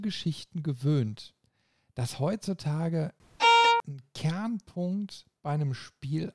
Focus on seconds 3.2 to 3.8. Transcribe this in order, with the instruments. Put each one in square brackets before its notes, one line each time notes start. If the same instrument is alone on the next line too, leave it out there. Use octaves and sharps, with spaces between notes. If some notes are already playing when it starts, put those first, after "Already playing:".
[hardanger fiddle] A#4